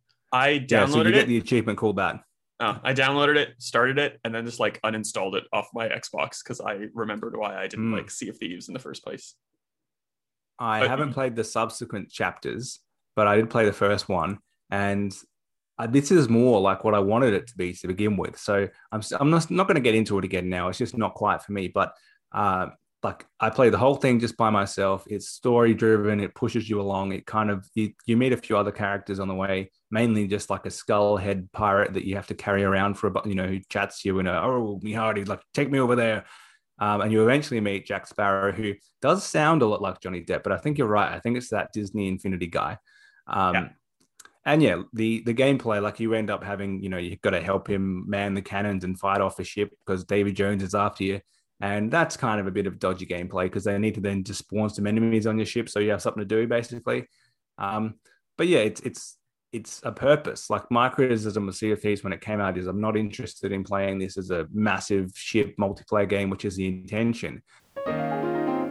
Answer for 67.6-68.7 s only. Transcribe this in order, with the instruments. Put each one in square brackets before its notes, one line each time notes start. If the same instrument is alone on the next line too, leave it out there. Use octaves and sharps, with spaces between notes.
[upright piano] C#5
[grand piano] D#3 A#3 C#4 [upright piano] D#5
[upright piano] F5
G#4
F4
D#4
C4